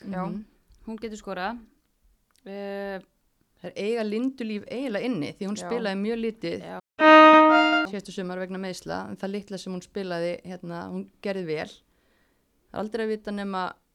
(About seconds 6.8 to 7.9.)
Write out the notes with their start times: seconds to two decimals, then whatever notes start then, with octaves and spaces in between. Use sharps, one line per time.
7.01 D#4
7.51 F5